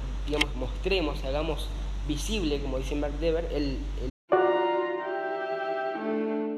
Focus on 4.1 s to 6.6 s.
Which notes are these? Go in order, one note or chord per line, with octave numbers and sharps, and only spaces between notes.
F4 F#4 D5 A#5
G4 E5
A3 D4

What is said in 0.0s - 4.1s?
digamos, mostremos, hagamos visible, como dice Mark Dever, el,